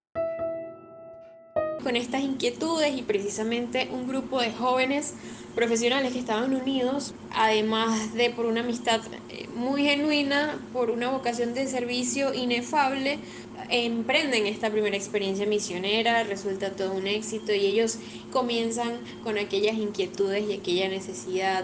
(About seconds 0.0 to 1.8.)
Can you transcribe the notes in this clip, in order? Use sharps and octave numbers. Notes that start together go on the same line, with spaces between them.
E5
E5
D#5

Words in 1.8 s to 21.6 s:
con estas inquietudes y precisamente un grupo de jóvenes profesionales que estaban unidos, además de por una amistad eh, muy genuina, por una vocación de servicio inefable, emprenden esta primera experiencia misionera, resulta todo un éxito y ellos comienzan con aquellas inquietudes y aquella necesidad